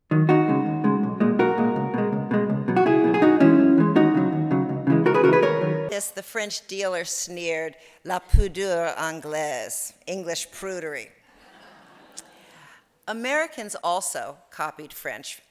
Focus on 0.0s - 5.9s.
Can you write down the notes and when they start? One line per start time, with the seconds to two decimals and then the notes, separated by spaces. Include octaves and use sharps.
0.11 D#3 F#3
0.29 D#2 D#4 F#4
0.48 C#3 G#3
0.66 D#2
0.84 C#3 G#3
1.03 B1
1.20 A#2 G#3
1.39 B1 F#4 A#4
1.58 A#2 G#3
1.76 C#2
1.94 B2 G#3
2.13 C#2
2.31 B2 G#3
2.50 C#2
2.68 B2 F#3
2.77 F#4
2.86 C#2 E4 G#4
3.04 B2 F#3
3.14 G#4
3.22 F#2 D#4 F#4
3.40 E3 G#3 C#4 E4
3.59 F#2
3.78 E3 G#3
3.95 D#2 D#4 F#4
4.14 C#3 F#3
4.32 D#2
4.51 C#3 F#3
4.69 C#2
4.87 C#3 E3 G#3
5.05 C#2 F#4 A#4
5.14 G#4 B4
5.24 C#3 E3 G#3 F#4 A#4
5.33 G#4 B4
5.42 D#2 A#4 C#5
5.61 D#3 F#3